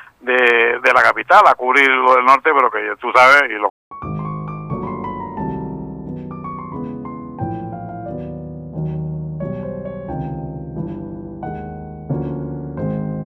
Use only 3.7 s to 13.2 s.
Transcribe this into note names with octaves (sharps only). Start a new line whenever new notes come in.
C#6
G#1 G#2 D#3 D6
C6
C#6
D6
G1 G2 D3 F#3 A#3 C#6
B5
C6
B5
A#5
C2 C3 D#3 F#3 A3 A5
F#2 D#3 F#3 B3
D6
C#6
C6
E2 C#3 E3 G#3 B3 B5
C6
A#1 A2 E3 G5
F5
F5
D#2 D#3 F#3 B3 D5
D#2 D#3 F#3
B1 B2 G3 C#5
C5
C#5
C#2 C3 D#3 G5
G1 G2 E3
D#2 D#3 G#3 F#5
D2 D3 F3 A#3 C#4
G#1 G#2 D#3 G#3 C4 C5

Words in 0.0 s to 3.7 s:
de, de la capital a cubrir lo del norte, pero que tú sabes, y lo